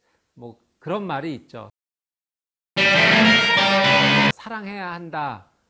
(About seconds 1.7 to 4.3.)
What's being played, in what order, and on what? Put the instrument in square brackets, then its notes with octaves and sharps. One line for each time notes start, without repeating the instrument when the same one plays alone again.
[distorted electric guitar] G3
F3 A3
A3 A#3
A#4
D5 G5
C#2 B4